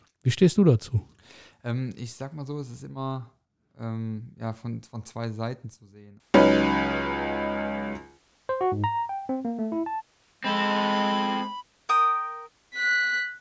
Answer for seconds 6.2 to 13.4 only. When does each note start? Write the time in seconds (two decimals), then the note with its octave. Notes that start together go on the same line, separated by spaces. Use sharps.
6.34 C#2 F#3 C#4 D#4 B4
8.49 C5
8.61 F#4
8.72 G#2
8.84 A#5
9.09 G5
9.29 C4
9.45 A#3
9.59 A3
9.72 E4
9.86 A5
10.44 G#3 C4 A4 B5
11.89 A#4 G5 D#6
12.75 F#6 B6